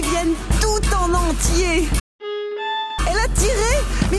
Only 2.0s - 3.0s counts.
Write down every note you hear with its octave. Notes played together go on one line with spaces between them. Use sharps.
G#4
A5